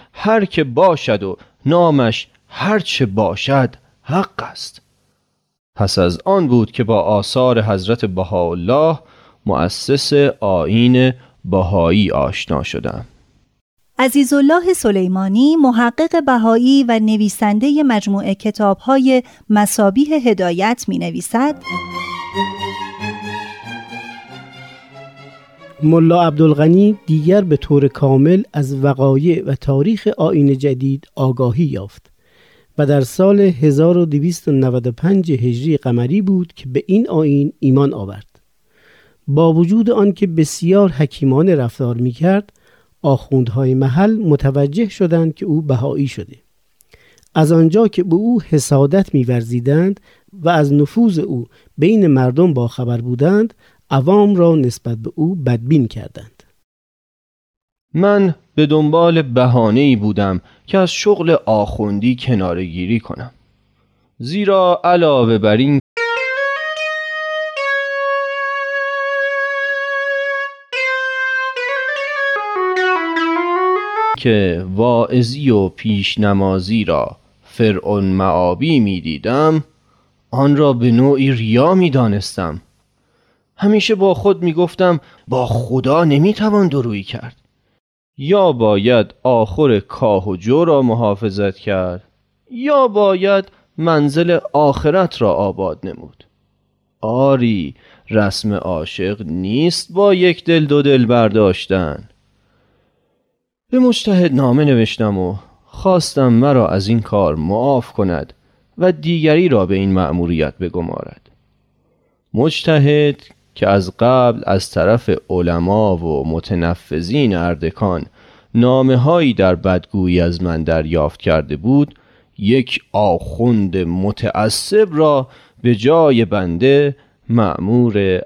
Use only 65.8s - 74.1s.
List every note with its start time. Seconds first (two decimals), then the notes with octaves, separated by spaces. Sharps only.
65.97 A#4
66.16 C5
66.37 C#5
66.56 D#5
66.76 D#5
67.56 C#5
70.72 B4
70.76 C5
71.56 B4
71.69 C#5
71.76 C5
71.89 D5
71.96 C#5
72.07 D5
72.16 C#5
72.36 G#4
72.56 F#4
72.76 F#4
72.96 E4
73.16 E4
73.36 F4
73.56 F#4
73.76 G#4
73.96 A4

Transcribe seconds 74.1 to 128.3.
که واعظی و پیش نمازی را فرعون معابی می دیدم آن را به نوعی ریا می دانستم همیشه با خود می گفتم با خدا نمی توان درویی کرد. یا باید آخر کاه و جو را محافظت کرد؟ یا باید منزل آخرت را آباد نمود؟ آری رسم عاشق نیست با یک دل دو دل برداشتن. به مجتهد نامه نوشتم و خواستم مرا از این کار معاف کند و دیگری را به این مأموریت بگمارد. مجتهد که از قبل از طرف علما و متنفذین اردکان نامه هایی در بدگویی از من دریافت کرده بود یک آخوند متعصب را به جای بنده معمور